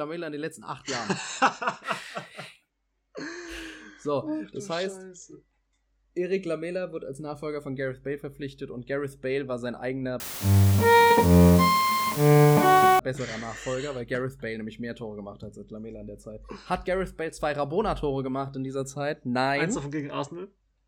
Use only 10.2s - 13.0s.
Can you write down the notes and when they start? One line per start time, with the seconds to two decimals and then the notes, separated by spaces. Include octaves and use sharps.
10.42 G2
10.81 A#4
11.21 F2
11.62 C6
12.15 D3
12.59 F#4